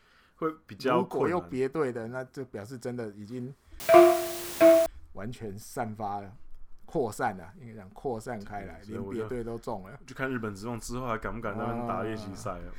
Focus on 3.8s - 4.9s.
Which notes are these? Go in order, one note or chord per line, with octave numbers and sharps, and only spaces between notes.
E5
F4 F5
E4 E5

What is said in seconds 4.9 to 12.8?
完全散发了、扩散了，应该讲扩散开来，连别队都中了。就看日本职棒之后还敢不敢在那边打练习赛啊？